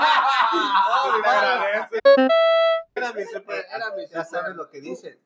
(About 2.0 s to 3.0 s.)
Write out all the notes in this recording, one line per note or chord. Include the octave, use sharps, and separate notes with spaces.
C#5
C4
E5